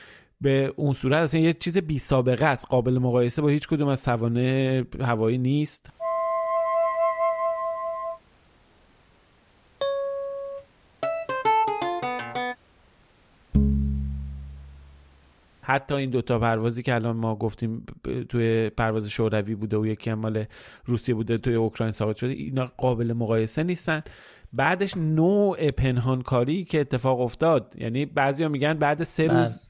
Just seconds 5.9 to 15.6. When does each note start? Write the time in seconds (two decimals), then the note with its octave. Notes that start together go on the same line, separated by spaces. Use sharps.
6.00 E5 C6
9.81 C#5
11.03 E5
11.29 C5
11.45 A4
11.67 G#4
11.82 F4
12.02 B3
12.19 A#2
12.35 B3
13.55 C#2 G#3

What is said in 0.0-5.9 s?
به اون صورت اصلا یه چیز بی سابقه است. قابل مقایسه با هیچ کدوم از سوانه هوایی نیست.